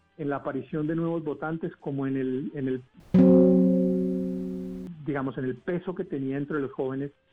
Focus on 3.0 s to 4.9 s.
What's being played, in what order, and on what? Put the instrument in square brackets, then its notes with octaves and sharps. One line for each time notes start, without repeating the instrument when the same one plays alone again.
[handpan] F#3 C4